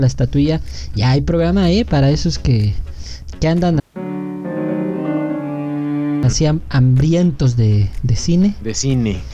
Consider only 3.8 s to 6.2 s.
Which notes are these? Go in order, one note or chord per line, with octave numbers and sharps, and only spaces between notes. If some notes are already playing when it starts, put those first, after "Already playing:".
D3 F#3
D#3 F3
F#3
F#3
G3
D#3 C4
D4
D4
C#4
D3